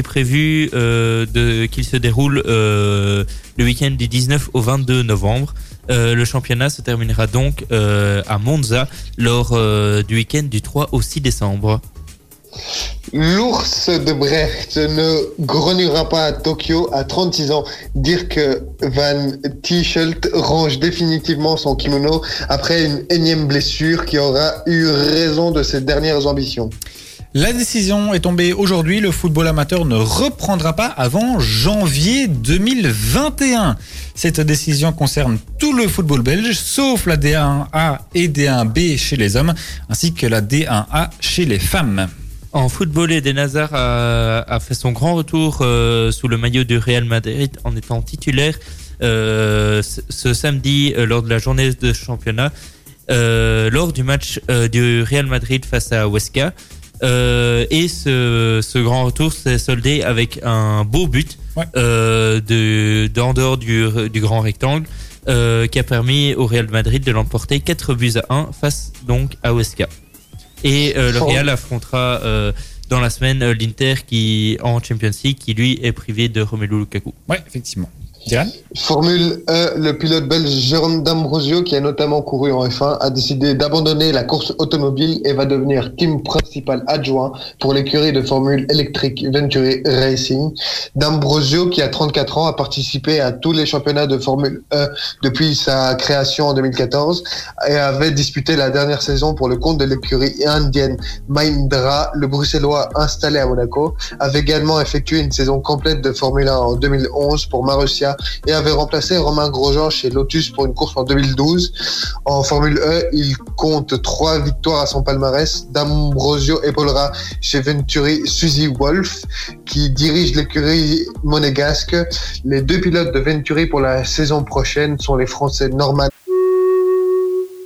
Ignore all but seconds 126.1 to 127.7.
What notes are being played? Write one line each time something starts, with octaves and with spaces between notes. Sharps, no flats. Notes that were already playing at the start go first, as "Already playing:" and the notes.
F#4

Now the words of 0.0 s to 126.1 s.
prévu qu'il se déroule le week-end du 19 au 22 novembre. Euh, le championnat se terminera donc euh, à Monza lors euh, du week-end du 3 au 6 décembre. L'ours de Brecht ne grognera pas à Tokyo à 36 ans. Dire que Van Tichelt range définitivement son kimono après une énième blessure qui aura eu raison de ses dernières ambitions. La décision est tombée aujourd'hui. Le football amateur ne reprendra pas avant janvier 2021. Cette décision concerne tout le football belge, sauf la D1A et D1B chez les hommes, ainsi que la D1A chez les femmes. En football, Eden Hazard a, fait son grand retour euh, sous le maillot du Real Madrid en étant titulaire euh, ce, samedi euh, lors de la journée de championnat, lors du match du Real Madrid face à Huesca. Euh, et ce, ce grand retour s'est soldé avec un beau but Ouais. euh, de, d'en dehors du, du grand rectangle euh, qui a permis au Real Madrid de l'emporter 4 buts à 1 face donc à Huesca. Et le Fort. Real affrontera dans la semaine l'Inter qui en Champions League qui lui est privé de Romelu Lukaku. Ouais, effectivement. Formule 1, le pilote belge Jérôme D'Ambrosio, qui a notamment couru en F1, a décidé d'abandonner la course automobile et va devenir team principal adjoint pour l'écurie de Formule électrique Venturi Racing. D'Ambrosio, qui a 34 ans, a participé à tous les championnats de Formule 1 depuis sa création en 2014 et avait disputé la dernière saison pour le compte de l'écurie indienne Mahindra. Le bruxellois installé à Monaco avait également effectué une saison complète de Formule 1 en 2011 pour Marussia et avait remplacé Romain Grosjean chez Lotus pour une course en 2012. En Formule 1, il compte trois victoires à son palmarès. D'Ambrosio épaulera chez Venturi Suzy Wolf, qui dirige l'écurie monégasque. Les deux pilotes de Venturi pour la saison prochaine sont les Français Norman